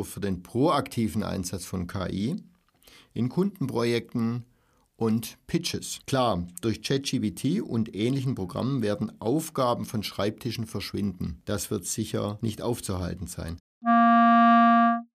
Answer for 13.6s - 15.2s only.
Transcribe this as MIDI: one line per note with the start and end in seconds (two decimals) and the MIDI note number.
13.85 14.96 58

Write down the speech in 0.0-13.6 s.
für den proaktiven Einsatz von KI in Kundenprojekten und Pitches. Klar, durch ChatGPT und ähnlichen Programmen werden Aufgaben von Schreibtischen verschwinden. Das wird sicher nicht aufzuhalten sein.